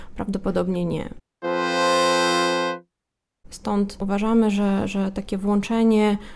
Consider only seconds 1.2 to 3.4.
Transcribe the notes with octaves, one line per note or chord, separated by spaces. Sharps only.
F3 C4 F4 A4 B4 C5